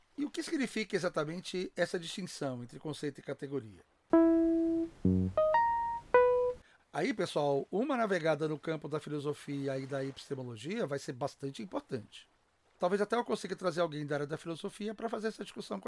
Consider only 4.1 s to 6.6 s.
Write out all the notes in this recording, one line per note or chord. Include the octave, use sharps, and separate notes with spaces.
E4
F#2
D#5
A#5
B4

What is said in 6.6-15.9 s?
Aí, pessoal, uma navegada no campo da filosofia e da epistemologia vai ser bastante importante. Talvez até eu consiga trazer alguém da área da filosofia para fazer essa discussão com